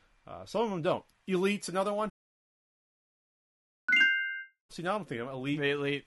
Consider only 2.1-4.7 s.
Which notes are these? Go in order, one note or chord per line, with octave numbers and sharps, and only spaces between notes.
F#6 G6 C7 F7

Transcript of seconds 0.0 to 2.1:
Uh, some of them don't. Elite's another one.